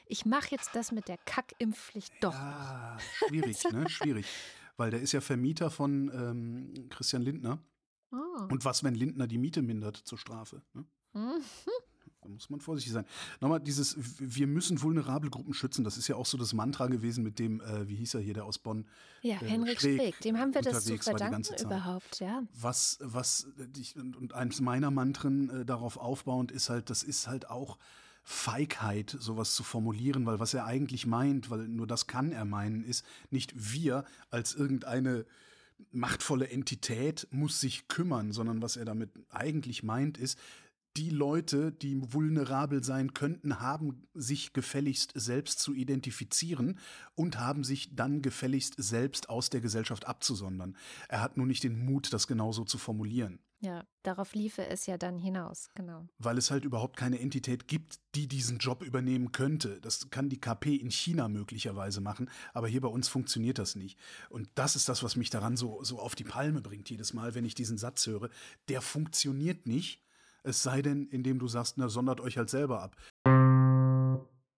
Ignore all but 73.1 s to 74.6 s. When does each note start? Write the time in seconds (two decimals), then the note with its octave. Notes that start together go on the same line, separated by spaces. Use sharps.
73.26 C3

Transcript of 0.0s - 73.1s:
Ich mache jetzt das mit der Kackimpfpflicht doch. Ja, schwierig, ne? Schwierig. Weil der ist ja Vermieter von ähm, Christian Lindner. Oh. Und was, wenn Lindner die Miete mindert zur Strafe? Ne? Mhm. Da muss man vorsichtig sein. Nochmal dieses, wir müssen vulnerable Gruppen schützen. Das ist ja auch so das Mantra gewesen mit dem, äh, wie hieß er hier, der aus Bonn? Ja, äh, Henrik Streeck. Streeck. Dem haben wir das zu verdanken überhaupt, ja. Was, was, ich, und eines meiner Mantren äh, darauf aufbauend ist halt, das ist halt auch Feigheit, sowas zu formulieren, weil was er eigentlich meint, weil nur das kann er meinen, ist nicht wir als irgendeine machtvolle Entität muss sich kümmern, sondern was er damit eigentlich meint, ist, die Leute, die vulnerabel sein könnten, haben sich gefälligst selbst zu identifizieren und haben sich dann gefälligst selbst aus der Gesellschaft abzusondern. Er hat nur nicht den Mut, das genauso zu formulieren. Ja, darauf liefe es ja dann hinaus, genau. Weil es halt überhaupt keine Entität gibt, die diesen Job übernehmen könnte. Das kann die KP in China möglicherweise machen, aber hier bei uns funktioniert das nicht. Und das ist das, was mich daran so, so auf die Palme bringt, jedes Mal, wenn ich diesen Satz höre. Der funktioniert nicht Es sei denn, indem du sagst, na, sondert euch halt selber ab.